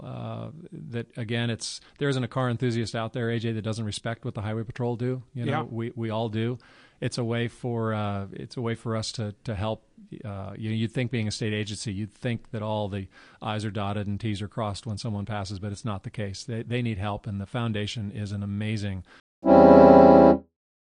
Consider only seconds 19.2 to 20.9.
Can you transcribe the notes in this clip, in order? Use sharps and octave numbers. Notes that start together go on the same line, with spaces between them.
E2 G3 C4 C#4 E4